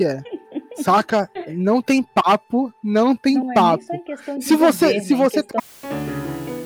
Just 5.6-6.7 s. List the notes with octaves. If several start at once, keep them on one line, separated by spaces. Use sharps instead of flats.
C#4
D2 D4
C#3
E3
B3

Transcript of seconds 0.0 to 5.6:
é. Saca? Não tem papo, não tem não é papo. de Se você, governo, se é você tá questão